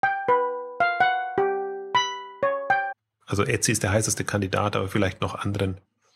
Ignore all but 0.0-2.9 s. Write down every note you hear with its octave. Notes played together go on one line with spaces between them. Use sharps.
G5
B4
F5
F#5
G4
B5
C#5
G5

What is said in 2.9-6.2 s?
also Etsy ist der heißeste Kandidat, aber vielleicht noch anderen